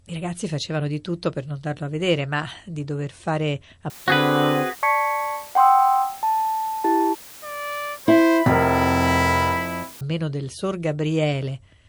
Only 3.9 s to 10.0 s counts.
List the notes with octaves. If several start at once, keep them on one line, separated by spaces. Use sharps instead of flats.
D3 C4 F#4 G#4 B4
D5 A5 C#6 G#6 B6 C#7
F#5 G5 C6 D#6 E6
A5
E4 G4 A5
D5
E4 C5 B5
F1 F2 E4 A#4